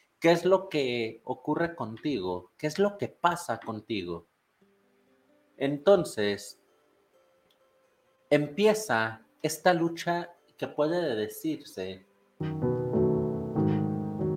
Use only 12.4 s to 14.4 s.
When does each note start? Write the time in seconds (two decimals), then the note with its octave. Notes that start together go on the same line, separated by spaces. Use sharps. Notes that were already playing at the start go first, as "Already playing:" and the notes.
Already playing: F#2 D#3 F#3
12.62 B2 B3
12.93 F#2 D#3 F#3 A3
13.55 G#2 D#3 F#3
14.19 D#3 F#3